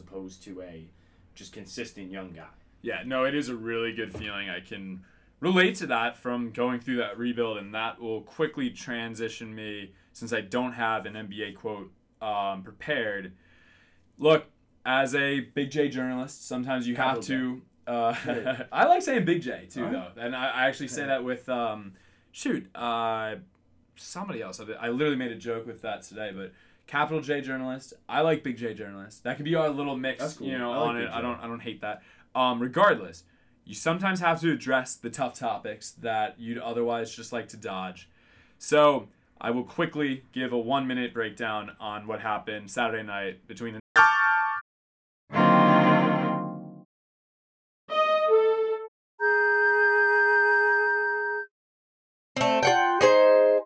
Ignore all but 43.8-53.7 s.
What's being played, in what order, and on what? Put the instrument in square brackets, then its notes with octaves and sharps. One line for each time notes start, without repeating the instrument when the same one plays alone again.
[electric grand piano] A5 C#6 D6 F6 G6 A6
[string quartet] D3 D#3 F#3 A#3 C4 F4
[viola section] D#5
A4
[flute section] G#4 A#5 G6
[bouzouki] A3 C4
F4 F#5 G5
D#4 G#4 C5